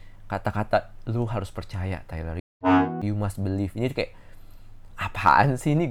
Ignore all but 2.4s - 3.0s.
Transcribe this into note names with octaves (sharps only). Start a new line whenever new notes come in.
F#2 E3 B3 F#4